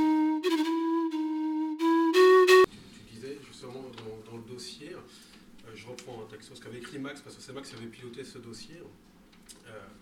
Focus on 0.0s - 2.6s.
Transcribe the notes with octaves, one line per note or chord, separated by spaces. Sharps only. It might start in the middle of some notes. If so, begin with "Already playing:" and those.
Already playing: D#4
F#4
E4
D#4
E4
D#4
E4
F#4
F#4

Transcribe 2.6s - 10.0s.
Tu, disais justement dans, le dossier, je reprends un texte, ce qu'avait écrit Max, parce que c'est Max qui avait piloté ce dossier.